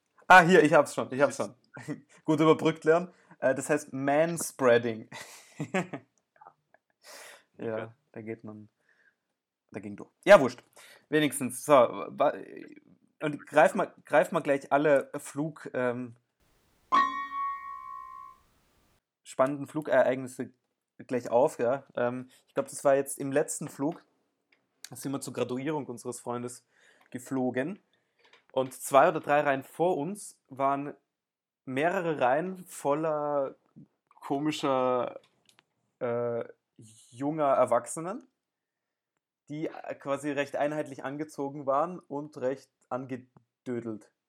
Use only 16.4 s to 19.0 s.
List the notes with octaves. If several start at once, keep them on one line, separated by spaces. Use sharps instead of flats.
C6 C#6 A#6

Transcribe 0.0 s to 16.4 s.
Ah, hier, ich hab's schon, ich hab's schon. Gut überbrückt lernen. Äh, das heißt Manspreading. ja, Okay. da geht man dagegen durch. Ja, wurscht. Wenigstens. So, und greif mal, greif mal gleich alle Flug, ähm,